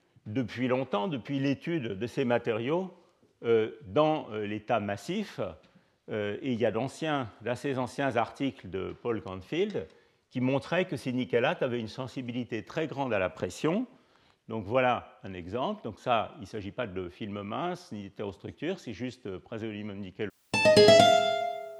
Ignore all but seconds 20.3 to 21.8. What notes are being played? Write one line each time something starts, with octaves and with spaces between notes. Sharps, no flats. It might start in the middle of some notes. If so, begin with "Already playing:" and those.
A5
D#5
G#4
E5
F5